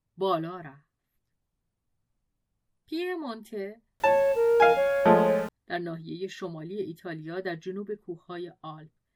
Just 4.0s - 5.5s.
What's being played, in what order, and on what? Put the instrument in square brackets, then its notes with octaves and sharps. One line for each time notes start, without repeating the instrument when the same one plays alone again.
[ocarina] C#5 [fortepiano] A5
[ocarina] A#4
[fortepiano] F5 G#5
[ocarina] C#5
[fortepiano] F3 G#3 A3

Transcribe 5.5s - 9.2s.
در ناحیه شمالی ایتالیا در جنوب کوههای آلپ